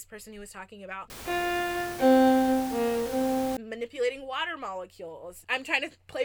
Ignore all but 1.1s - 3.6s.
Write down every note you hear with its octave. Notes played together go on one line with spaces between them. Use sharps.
F4
C4
A#3
C4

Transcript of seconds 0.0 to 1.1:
person who was talking about